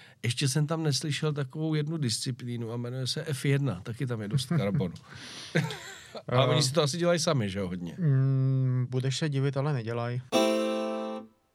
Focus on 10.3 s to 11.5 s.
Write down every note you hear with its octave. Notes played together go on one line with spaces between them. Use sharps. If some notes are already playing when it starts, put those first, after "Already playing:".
A3 C4 E4 G4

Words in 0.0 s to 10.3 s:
Ještě jsem tam neslyšel takovou jednu disciplínu a jmenuje se F1, taky tam je dost karbonu. Ale oni si to asi dělají sami, že jo, hodně. Mm, budeš se divit, ale nedělají.